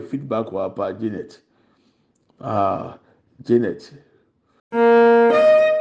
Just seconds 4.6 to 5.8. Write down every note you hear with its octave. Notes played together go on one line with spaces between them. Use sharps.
A#3
D#5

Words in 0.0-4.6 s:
feedback or apa, Janet? Ah, Janet.